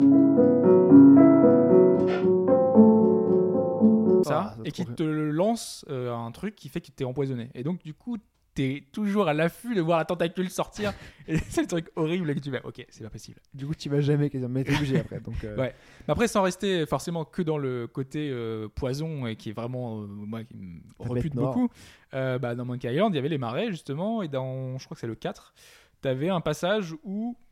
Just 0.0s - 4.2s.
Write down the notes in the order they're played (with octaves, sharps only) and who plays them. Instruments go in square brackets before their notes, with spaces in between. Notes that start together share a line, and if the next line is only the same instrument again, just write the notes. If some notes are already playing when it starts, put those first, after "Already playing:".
Already playing: [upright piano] C#3
E4
B3
F#3
C#3
E4
B3
F#3
F#3
F#3
C4
A3
F#3
F#3
C4
A3
F#3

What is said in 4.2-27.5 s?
ça Ah, c'est et qui te lancent euh, un truc qui fait que tu es empoisonné et donc du coup t'es toujours à l'affût de voir la tentacule sortir et c'est le truc horrible que tu vas ok c'est pas possible Du coup, tu vas jamais quasiment, mais t'es obligé après. Donc, euh, Ouais. Mais après, sans rester forcément que dans le côté euh, poison et qui est vraiment, euh, moi, qui me repute beaucoup, bah, dans Monkey Island, il y avait les marais justement, et dans, je crois que c'est le 4, t'avais un passage où